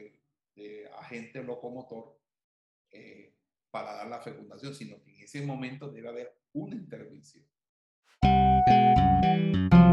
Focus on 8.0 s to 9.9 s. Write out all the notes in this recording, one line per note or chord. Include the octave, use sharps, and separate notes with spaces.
C2 G3 F#5
B2 G#3
C2 F#2
E3 G3
F#2
C2 F3 F#3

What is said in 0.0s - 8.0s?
de agente locomotor eh, para dar la fecundación, sino que en ese momento debe haber una intervención.